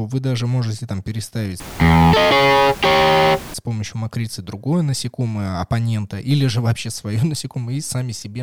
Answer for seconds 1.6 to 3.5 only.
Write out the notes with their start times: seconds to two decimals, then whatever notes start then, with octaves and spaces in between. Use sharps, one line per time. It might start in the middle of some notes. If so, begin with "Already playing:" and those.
1.81 E2
2.13 A4 D#5
2.32 G#4 C#5
2.84 G4 C#5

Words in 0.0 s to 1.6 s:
вы даже можете там переставить